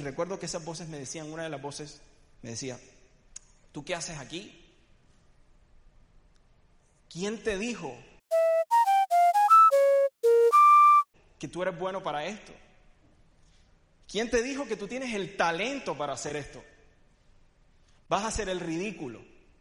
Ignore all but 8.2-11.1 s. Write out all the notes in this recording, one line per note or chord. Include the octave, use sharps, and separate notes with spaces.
E5
A#5
G5
F5
G#5
E6
C#5
A#4
D6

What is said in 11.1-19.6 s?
que tú eres bueno para esto? ¿Quién te dijo que tú tienes el talento para hacer esto? Vas a hacer el ridículo.